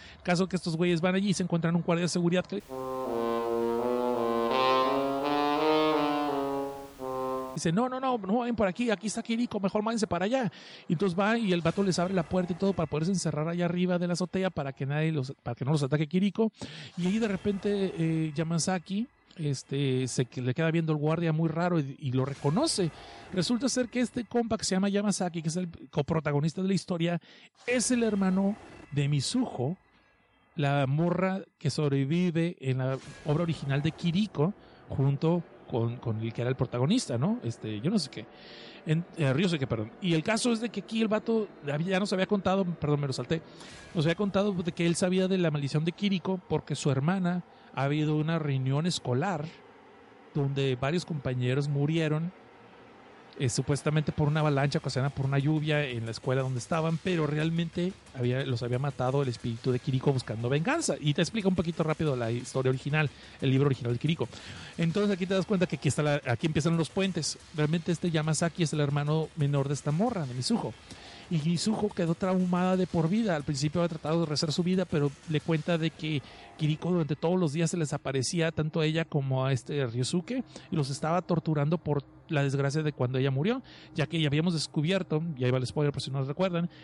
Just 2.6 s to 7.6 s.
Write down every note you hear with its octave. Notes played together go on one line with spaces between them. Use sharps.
C3
A#2
A#2
B2
A#2
C3
C#3
D3
D#3
D3
C#3
C3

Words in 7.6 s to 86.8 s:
dice, no, no, no, no vayan por aquí, aquí está Kiriko, mejor váyanse para allá. Y entonces va y el vato les abre la puerta y todo para poderse encerrar allá arriba de la azotea para que nadie los, para que no los ataque Kiriko. Y ahí de repente eh, Yamazaki este, se le queda viendo el guardia muy raro y, lo reconoce. Resulta ser que este compa que se llama Yamazaki, que es el coprotagonista de la historia, es el hermano de Mizuho, la morra que sobrevive en la obra original de Kiriko, junto con, con el que era el protagonista, ¿no? Este, yo no sé qué. En, eh, qué, perdón. Y el caso es de que aquí el vato ya nos había contado, perdón, me lo salté, nos había contado de que él sabía de la maldición de Kiriko porque su hermana ha habido una reunión escolar donde varios compañeros murieron eh, supuestamente por una avalancha ocasionada por una lluvia en la escuela donde estaban, pero realmente había, los había matado el espíritu de Kiriko buscando venganza. Y te explica un poquito rápido la historia original, el libro original de Kiriko. Entonces aquí te das cuenta que aquí, está la, aquí empiezan los puentes. Realmente este Yamazaki es el hermano menor de esta morra, de Mizuho. Y Mizuho quedó traumada de por vida. Al principio había tratado de rezar su vida, pero le cuenta de que Kiriko durante todos los días se les aparecía tanto a ella como a este Ryosuke y los estaba torturando por la desgracia de cuando ella murió, ya que ya habíamos descubierto, y ahí va el spoiler por si no lo recuerdan,